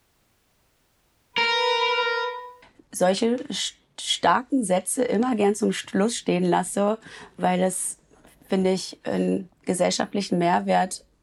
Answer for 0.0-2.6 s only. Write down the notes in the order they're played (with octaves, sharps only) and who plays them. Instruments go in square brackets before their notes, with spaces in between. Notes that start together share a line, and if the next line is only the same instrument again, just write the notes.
[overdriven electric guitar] A#4 [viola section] B4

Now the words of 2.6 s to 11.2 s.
solche starken Sätze immer gern zum Schluss stehen lasse, weil es, finde ich, einen gesellschaftlichen Mehrwert